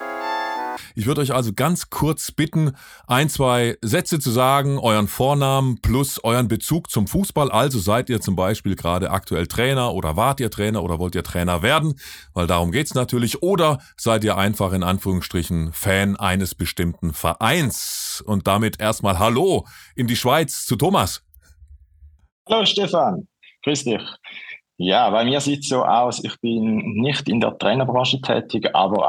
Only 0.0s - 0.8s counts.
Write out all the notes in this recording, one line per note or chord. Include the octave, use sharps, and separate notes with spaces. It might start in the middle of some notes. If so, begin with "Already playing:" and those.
Already playing: C4 E4 G#4 C#5 F5
A5
B3 D#4 F#4 B4